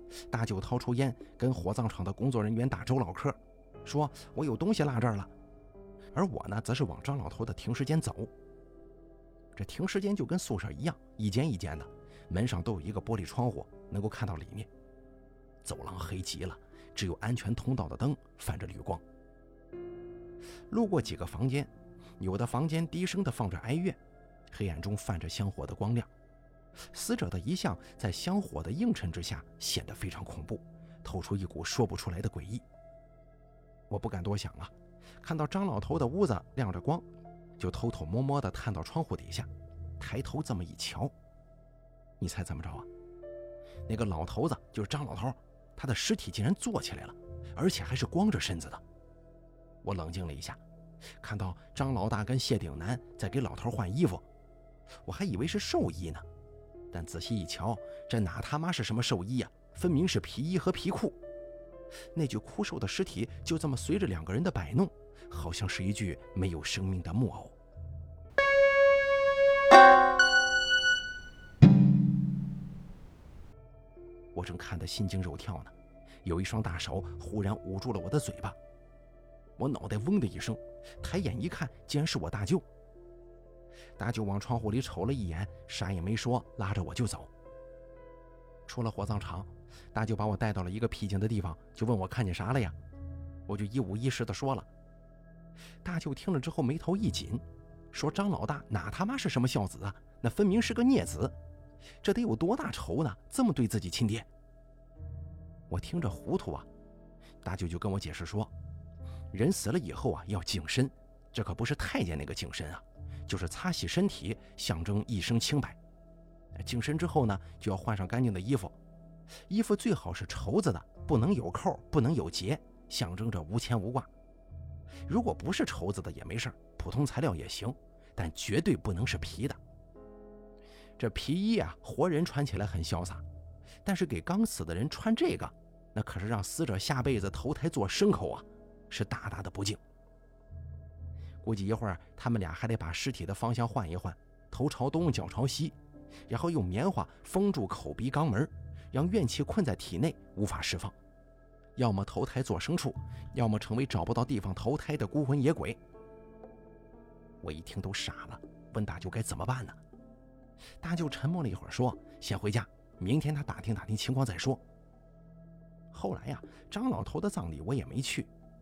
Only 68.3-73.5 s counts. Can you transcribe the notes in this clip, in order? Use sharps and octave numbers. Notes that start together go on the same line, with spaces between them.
C#5
C4 F#4 G5
F#6
C#3 F3 G3 D4